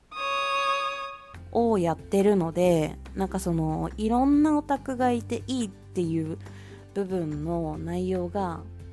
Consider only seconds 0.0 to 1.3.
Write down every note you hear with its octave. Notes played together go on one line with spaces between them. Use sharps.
C#5 D#6